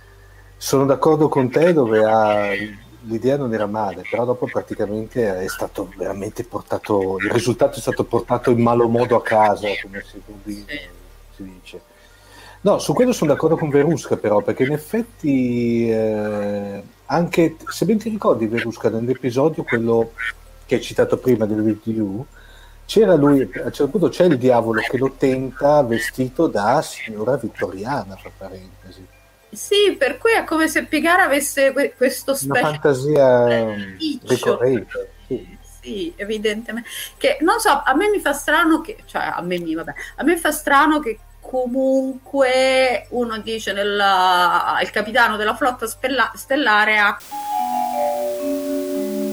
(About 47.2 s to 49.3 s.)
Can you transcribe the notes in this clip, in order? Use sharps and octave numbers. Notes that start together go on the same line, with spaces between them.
D4 G#5
G#5
F#5
B3
F5
B3
D5
F#4
C#4
F#4
G#3